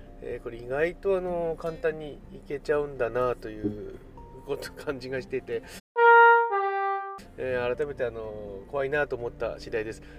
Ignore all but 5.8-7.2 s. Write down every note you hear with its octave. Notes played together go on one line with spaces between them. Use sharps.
A#4
G4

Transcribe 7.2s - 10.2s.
えー、改めてあの怖いなと思った次第です。